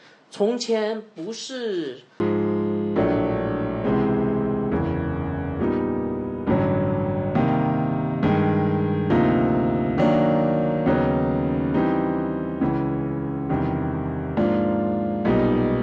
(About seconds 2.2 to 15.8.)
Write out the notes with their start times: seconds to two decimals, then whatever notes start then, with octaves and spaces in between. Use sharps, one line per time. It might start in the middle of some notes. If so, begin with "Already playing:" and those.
Already playing: G#2 F3 G#3
2.96 A#1 A2 F#3 A3 D4
3.84 C#2 C3 E3 G#3 C4
4.72 F#1 E2 C#3
5.59 A#2 G3 B3 D#4
6.47 A1 G2 D3 F#3
7.35 C3 D#3 G3 A#3
8.23 G2 D#3 G#3
9.10 D2 C3 F3 A#3 D#4
9.98 D#3 F#3 A#3 D4
10.86 D#2 C#3 F#3 B3 D#4
11.74 E3 G3 C4 D#4 G4
12.61 C#2 C#3 E3
13.49 E2 C3 D#3 G3
14.37 G#2 F3 A#3 D4 F4
15.25 B1 A#2 G3 B3 D#4